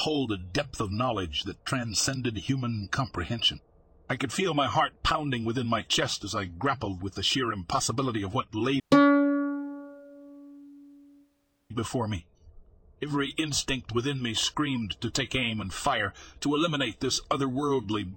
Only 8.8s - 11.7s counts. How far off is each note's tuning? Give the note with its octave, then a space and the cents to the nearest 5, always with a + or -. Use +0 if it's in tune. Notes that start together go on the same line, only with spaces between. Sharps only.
C#4 +45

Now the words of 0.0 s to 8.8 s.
hold a depth of knowledge that transcended human comprehension. I could feel my heart pounding within my chest as I grappled with the sheer impossibility of what lay